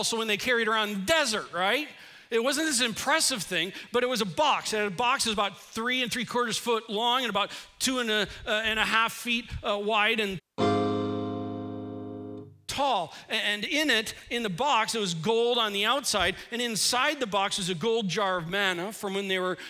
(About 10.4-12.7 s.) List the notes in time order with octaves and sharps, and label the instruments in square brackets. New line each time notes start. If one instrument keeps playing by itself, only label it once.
[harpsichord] F2 G#2 F4 G4 C6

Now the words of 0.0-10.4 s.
so when they carried around the desert, right? It wasn't this impressive thing, but it was a box. And a box is about three and three quarters foot long and about two and a, uh, and a half feet uh, wide and